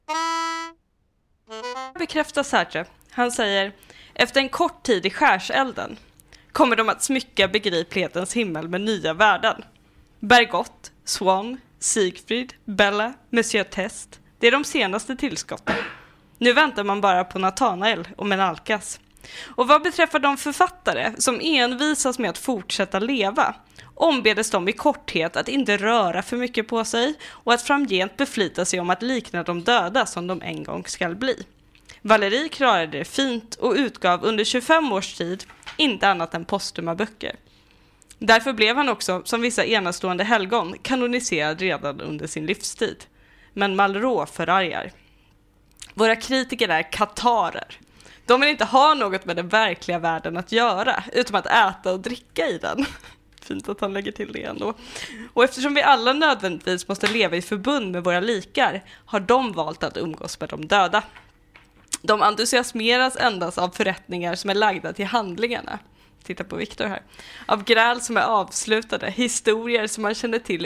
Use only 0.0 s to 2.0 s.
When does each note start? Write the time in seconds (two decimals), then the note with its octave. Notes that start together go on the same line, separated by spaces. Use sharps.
0.09 D#4
0.13 E4
1.50 A3
1.62 B3
1.75 C4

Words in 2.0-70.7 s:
bekräftar Sartre. Han säger, efter en kort tid i skärselden kommer de att smycka begriplighetens himmel med nya värden. Bergott, Swan, Siegfried, Bella, Monsieur Test. Det är de senaste tillskotten. Nu väntar man bara på Nathanael och Menalkas. Och vad beträffar de författare som envisas med att fortsätta leva ombedes de i korthet att inte röra för mycket på sig och att framgent beflita sig om att likna de döda som de en gång skall bli. Valerie klarade det fint och utgav under 25 års tid inte annat än postuma böcker. Därför blev han också, som vissa enastående helgon, kanoniserad redan under sin livstid. Men Malraux förargar. Våra kritiker är katarer. De vill inte ha något med den verkliga världen att göra, utom att äta och dricka i den. Fint att han lägger till det ändå. Och eftersom vi alla nödvändigtvis måste leva i förbund med våra likar, har de valt att umgås med de döda. De entusiasmeras endast av förrättningar som är lagda till handlingarna. Titta på Viktor här. Av gräl som är avslutade, historier som man känner till